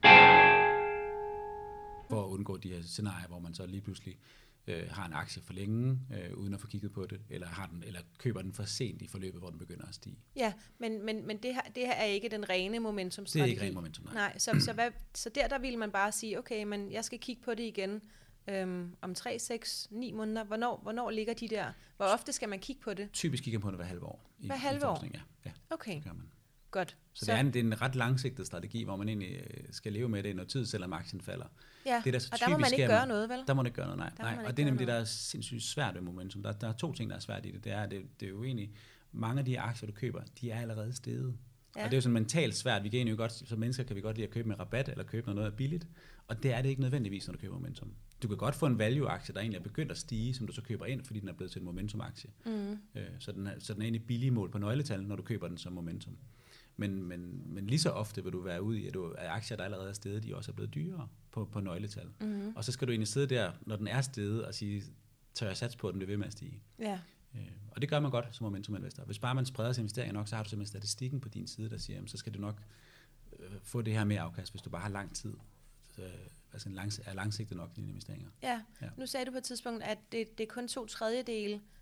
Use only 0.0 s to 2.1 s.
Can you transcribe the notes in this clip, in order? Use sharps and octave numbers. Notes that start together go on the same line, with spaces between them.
G#4 F5 G5 A5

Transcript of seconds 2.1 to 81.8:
for at undgå de her scenarier, hvor man så lige pludselig øh, har en aktie for længe, øh, uden at få kigget på det, eller, har den, eller køber den for sent i forløbet, hvor den begynder at stige. Ja, men, men, men det, her, det her er ikke den rene momentumstrategi. Det er ikke ren momentum, nej. nej så, så, hvad, så der, der ville man bare sige, okay, men jeg skal kigge på det igen øhm, om 3, 6, 9 måneder. Hvornår, hvornår ligger de der? Hvor ofte skal man kigge på det? Typisk kigger man på det hver halve år. I, Hver i halve år? Ja, ja Okay, det gør man. godt. Så, så det, er en, det er en ret langsigtet strategi, hvor man egentlig øh, skal leve med det i noget tid, selvom aktien falder. ja, det, der så og der må typisk man ikke gøre noget, vel? Der må man ikke gøre noget, nej. Nej. Og det er nemlig det, der noget. er sindssygt svært ved momentum. Der, der er to ting, der er svært i det. Det er, det, det er jo egentlig, mange af de aktier, du køber, de er allerede steget. Ja. Og det er jo sådan mentalt svært. Vi kan egentlig jo godt, som mennesker kan vi godt lide at købe med rabat, eller købe noget, noget billigt. Og det er det ikke nødvendigvis, når du køber momentum. Du kan godt få en value-aktie, der egentlig er begyndt at stige, som du så køber ind, fordi den er blevet til en momentum-aktie. Mm. Øh, så, den er, så den er egentlig billig mål på nøgletal, når du køber den som momentum. Men, men, men lige så ofte vil du være ude i, at, du, at aktier, der allerede er steget, de også er blevet dyrere på, på nøgletal. Mm. Og så skal du egentlig sidde der, når den er steget, og sige, tør jeg satse på, at den bliver ved med at stige. Ja, Øh, og det gør man godt som momentum investor. Hvis bare man spreder sin investeringer nok, så har du simpelthen statistikken på din side, der siger, jamen, så skal du nok øh, få det her mere afkast, hvis du bare har lang tid. Så, øh, altså en langs, er langsigtet nok dine investeringer. ja. Ja. Nu sagde du på et tidspunkt, at det, det er kun to tredjedele,